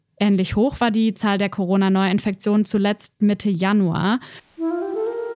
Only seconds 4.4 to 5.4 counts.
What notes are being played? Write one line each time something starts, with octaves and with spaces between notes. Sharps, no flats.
E4
F4
G4
A4
A#4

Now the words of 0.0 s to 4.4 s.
Ähnlich hoch war die Zahl der Corona-Neuinfektionen zuletzt Mitte Januar.